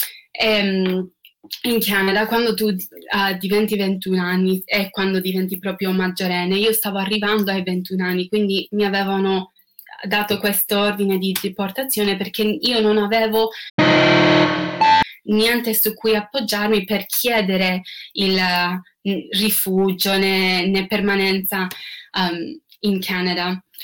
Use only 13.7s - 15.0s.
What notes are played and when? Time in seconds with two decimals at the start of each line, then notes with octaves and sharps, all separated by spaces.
13.79 F3 D#4
14.81 F2 A5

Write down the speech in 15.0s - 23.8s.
niente su cui appoggiarmi per chiedere il uh, rifugio né, né permanenza um, in Canada,